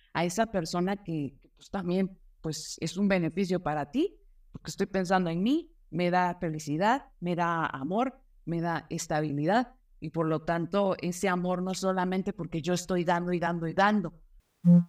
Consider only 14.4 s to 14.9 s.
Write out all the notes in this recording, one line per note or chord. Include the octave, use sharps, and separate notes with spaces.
F3